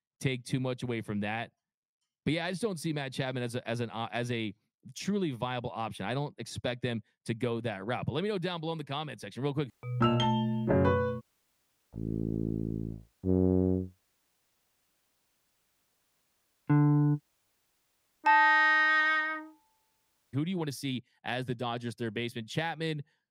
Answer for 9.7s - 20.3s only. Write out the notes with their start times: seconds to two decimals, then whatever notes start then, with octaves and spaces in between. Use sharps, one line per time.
9.83 B2
10.01 A#2 F4 D#5 A5 E6 F7
10.20 A3 A5 G7
10.67 F#2 C#3 F#3
10.85 B4 C#6
11.95 A1
13.25 F#2
16.70 D3
18.26 D#4 A5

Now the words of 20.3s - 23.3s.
Who do you want to see as the Dodgers third baseman? Chapman